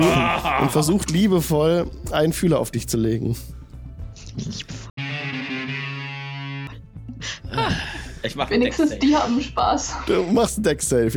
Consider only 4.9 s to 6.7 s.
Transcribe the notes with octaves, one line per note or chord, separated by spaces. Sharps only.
C#3
D3
C#3
C3
C#3
C3
C#3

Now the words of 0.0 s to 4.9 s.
und versucht liebevoll einen Fühler auf dich zu legen.